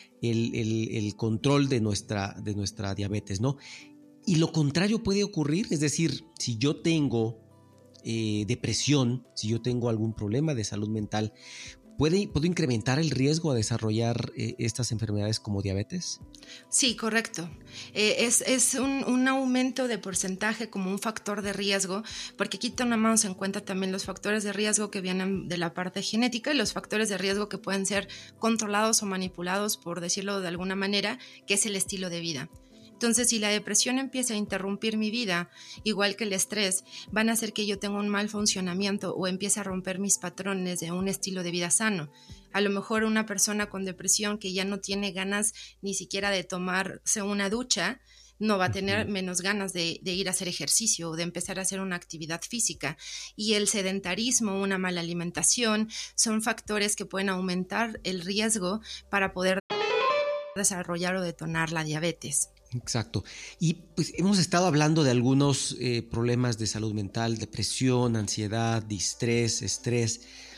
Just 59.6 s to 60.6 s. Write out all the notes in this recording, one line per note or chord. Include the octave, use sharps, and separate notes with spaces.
G#4
A4
B4
C5
D5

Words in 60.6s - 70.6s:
desarrollar o detonar la diabetes. Exacto. Y pues hemos estado hablando de algunos eh, problemas de salud mental, depresión, ansiedad, distrés, estrés,